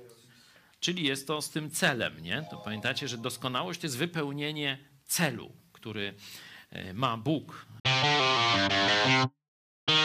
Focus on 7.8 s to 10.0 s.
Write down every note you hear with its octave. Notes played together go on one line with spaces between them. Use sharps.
C3
D3
C3
A#2
G2
G2
G#2
C3
D#3